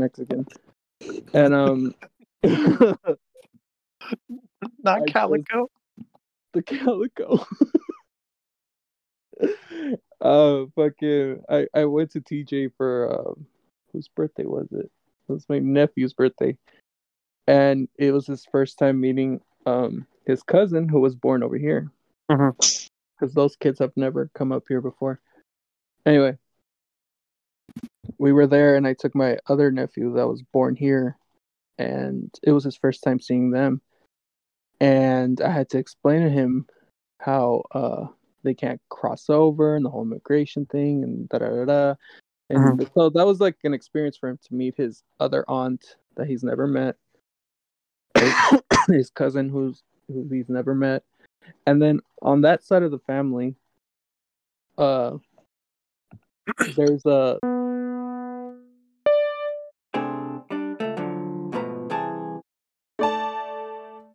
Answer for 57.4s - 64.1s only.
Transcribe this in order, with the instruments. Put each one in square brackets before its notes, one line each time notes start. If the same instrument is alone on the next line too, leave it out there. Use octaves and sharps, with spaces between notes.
[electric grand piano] B3
D5
[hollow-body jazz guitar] C3 A3 C4 D4 G#4
G3 D4
C#2 A3
D3 F3 F#3
G#2 B2 F3 A3 B4 A#5
C2 C3 E3 G#4 A5
[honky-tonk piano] A3 D5 A5